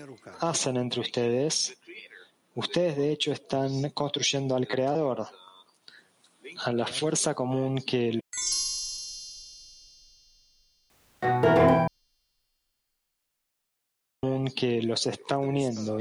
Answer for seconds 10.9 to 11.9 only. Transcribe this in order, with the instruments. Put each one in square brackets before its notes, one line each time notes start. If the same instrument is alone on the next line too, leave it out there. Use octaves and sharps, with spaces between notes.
[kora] B2 F#4
[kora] E3 F#4 [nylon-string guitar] A#4
[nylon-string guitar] F#2 C4 [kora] E3
[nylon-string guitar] G5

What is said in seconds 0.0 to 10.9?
hacen entre ustedes, ustedes de hecho están construyendo al Creador, a la fuerza común que